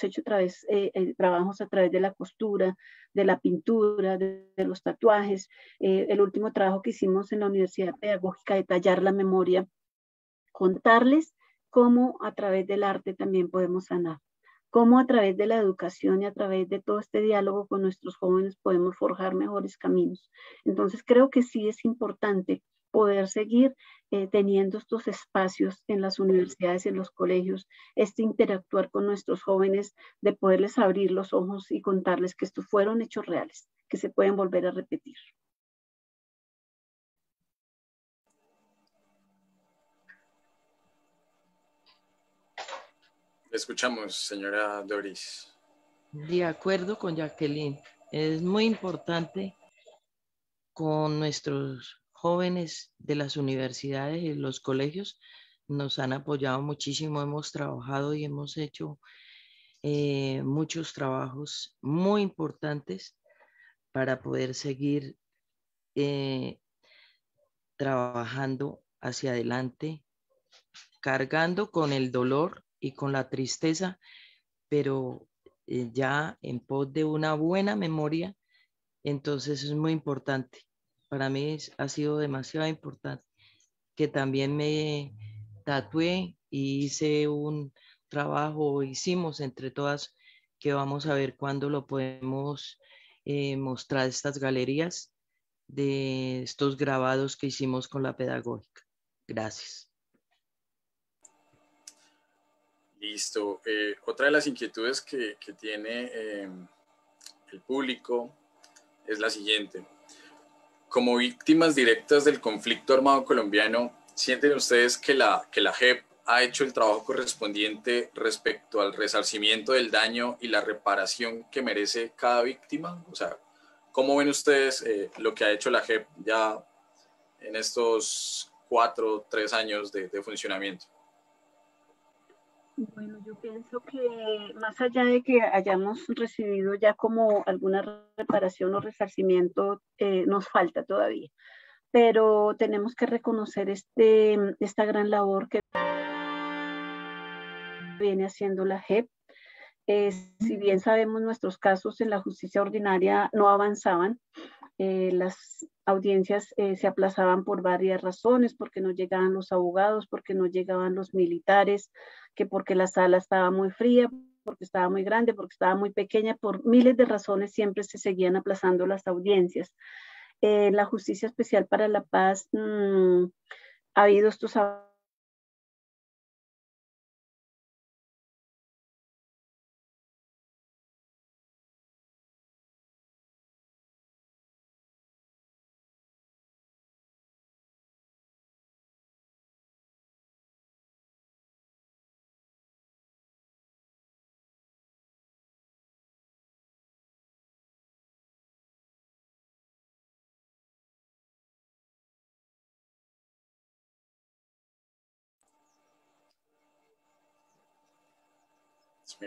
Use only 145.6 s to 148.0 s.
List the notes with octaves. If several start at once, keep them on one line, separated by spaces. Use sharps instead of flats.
F3 D4 A4 C5 D5 G5 A#5